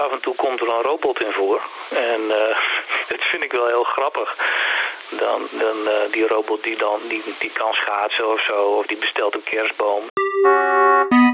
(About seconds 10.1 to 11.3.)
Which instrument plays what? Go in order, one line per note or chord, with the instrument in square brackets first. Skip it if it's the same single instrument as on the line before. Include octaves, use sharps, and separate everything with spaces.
[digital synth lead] G4
[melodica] C#4 F#4
[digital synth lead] B3 [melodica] D#5 B5 D#6